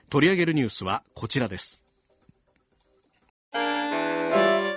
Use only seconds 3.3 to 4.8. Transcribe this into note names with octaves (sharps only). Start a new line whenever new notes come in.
C#3 A#3 D4
E2 E3
G3 F4 C#5 D5 E5